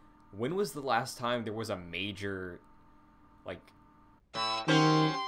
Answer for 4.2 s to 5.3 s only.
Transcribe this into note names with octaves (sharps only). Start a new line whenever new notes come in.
A2 E6
D#3 F#3 C#4 G4 C5 C6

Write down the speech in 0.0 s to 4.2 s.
When was the last time there was a major like